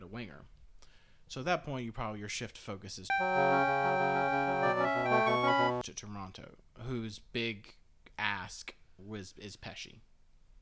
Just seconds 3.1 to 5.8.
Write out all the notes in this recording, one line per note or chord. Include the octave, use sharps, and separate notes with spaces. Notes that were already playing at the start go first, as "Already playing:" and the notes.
Already playing: G5
F#3
C#3
C#4
C#3
F#3
C#3
C#4
C#3
F#3
B2 D5
C#4 E5
B2
G5
A3
B2 C#6
C#4 B5
B2